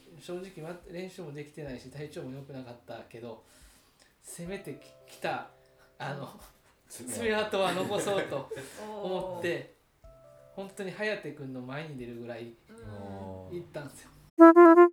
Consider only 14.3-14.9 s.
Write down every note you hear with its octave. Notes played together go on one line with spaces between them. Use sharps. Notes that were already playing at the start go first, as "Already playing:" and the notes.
E4
F4
E4
F4